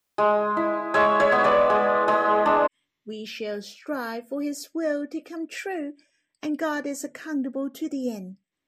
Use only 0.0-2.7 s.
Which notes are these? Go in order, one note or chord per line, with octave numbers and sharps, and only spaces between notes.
G#3
E4
G#3 C#5 E5
C#5 E5
B3
B4 D5
G#3
G#3
D4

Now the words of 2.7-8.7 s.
We shall strive for His will to come true, and God is accountable to the end.